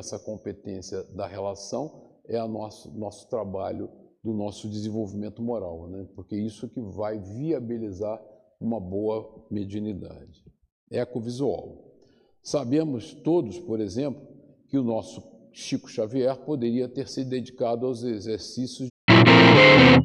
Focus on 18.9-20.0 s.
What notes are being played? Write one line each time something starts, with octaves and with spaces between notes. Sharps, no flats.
A#2 F#3 E4
A#2 F3 A3 C4 E4 A#4
D3 G#4 C5
E2 C3 B3 C4